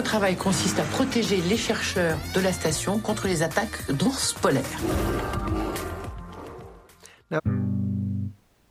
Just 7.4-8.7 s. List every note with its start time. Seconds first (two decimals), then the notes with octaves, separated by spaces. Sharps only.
7.46 G2 B2 G3